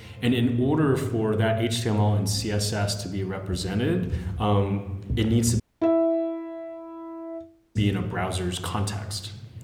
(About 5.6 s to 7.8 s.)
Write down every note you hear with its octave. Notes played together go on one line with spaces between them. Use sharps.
E4 E5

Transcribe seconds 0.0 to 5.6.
And in order for that HTML and CSS to be represented, um, it needs to